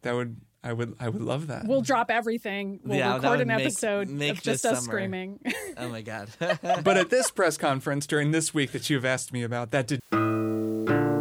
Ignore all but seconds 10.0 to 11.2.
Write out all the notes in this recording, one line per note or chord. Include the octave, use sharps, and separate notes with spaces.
A2 D#5 E5
A#2 D3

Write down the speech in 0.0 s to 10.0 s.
That would, I would, I would love that. We'll drop everything. We'll Yeah, record an make- episode make of just this us summer. screaming. Oh my god! but at this press conference during this week that you've asked me about, that did